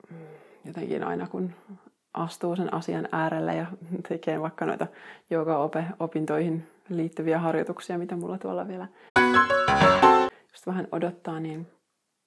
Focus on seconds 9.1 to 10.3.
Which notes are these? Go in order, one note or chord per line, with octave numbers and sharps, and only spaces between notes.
B3 F#4 F#5 B5 F#6 G#6
C6 E6 G#6
C#5
C#2
F#1 F#2 C#5 E6
C4 F#4 A4 A5 C6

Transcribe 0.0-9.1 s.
jotenkin aina kun astuu sen asian äärelle ja tekee vaikka noita opintoihin liittyviä harjoituksia, mitä mulla tuolla vielä